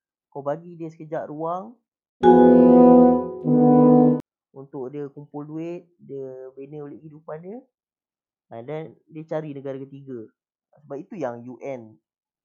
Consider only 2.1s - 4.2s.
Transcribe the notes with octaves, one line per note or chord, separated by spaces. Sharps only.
E2 F3 B3 F#4 G#4 G#5
D3 D#3 B3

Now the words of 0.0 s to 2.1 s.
kau bagi dia sekejap ruang